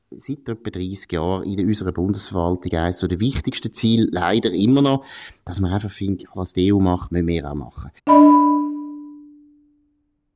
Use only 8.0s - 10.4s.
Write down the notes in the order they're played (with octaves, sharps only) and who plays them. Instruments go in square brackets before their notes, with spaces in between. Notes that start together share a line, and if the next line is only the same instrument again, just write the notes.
[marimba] D4 D5 D#5 B5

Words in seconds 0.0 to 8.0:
seit etwa 30 Jahren in unserer Bundesverwaltung eines der wichtigsten Ziele leider immer noch, dass man einfach findet, was die EU macht, müssen wir auch machen.